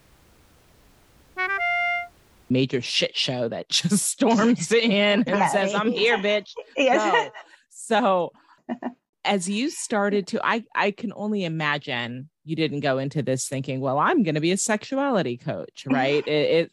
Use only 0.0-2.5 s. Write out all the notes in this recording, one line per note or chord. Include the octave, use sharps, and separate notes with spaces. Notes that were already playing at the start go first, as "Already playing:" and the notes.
F#4
G4
F5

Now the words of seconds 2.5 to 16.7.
major shit show that just storms in and yeah. says, I'm here, bitch. Yes. So, as you started to, I, I can only imagine you didn't go into this thinking, well, I'm going to be a sexuality coach, right? it,